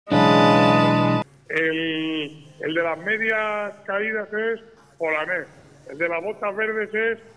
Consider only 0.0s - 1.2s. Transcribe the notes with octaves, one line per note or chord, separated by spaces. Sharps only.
B1 C#3 E3 G#3 D4 B4 A5